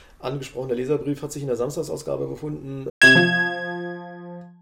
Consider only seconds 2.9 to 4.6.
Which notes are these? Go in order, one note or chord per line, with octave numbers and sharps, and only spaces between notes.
C3 G#6 E7
F3